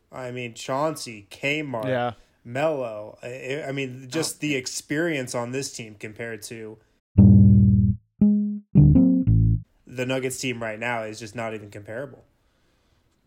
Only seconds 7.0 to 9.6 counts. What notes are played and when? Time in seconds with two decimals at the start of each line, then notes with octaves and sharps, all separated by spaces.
7.17 D#1 G2 A#2 G3
8.21 G#3
8.75 D1 D3 G3
8.95 F#3 A#3 C4
9.27 A1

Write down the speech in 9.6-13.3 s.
the Nuggets team right now is just not even comparable.